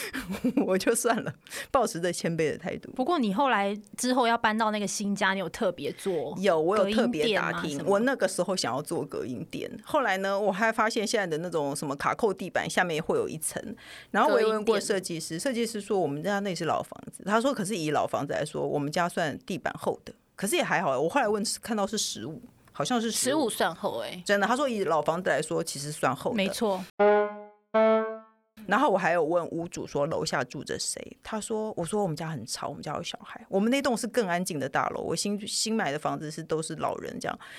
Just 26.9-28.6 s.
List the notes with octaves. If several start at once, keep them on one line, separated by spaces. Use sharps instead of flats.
G#3
A3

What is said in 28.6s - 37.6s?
然后我还有问屋主说楼下住着谁，他说我说我们家很吵，我们家有小孩。我们那栋是更安静的大楼，我新新买的房子是都是老人这样。